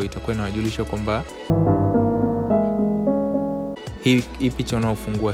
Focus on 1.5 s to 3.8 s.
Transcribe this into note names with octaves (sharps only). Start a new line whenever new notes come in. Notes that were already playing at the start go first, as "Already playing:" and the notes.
Already playing: G#1 E3 E5
G2
A#3
A#3
G#3 E5
G#3
C#4
C#4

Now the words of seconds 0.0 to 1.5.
itakuwa inawajulisha kwamba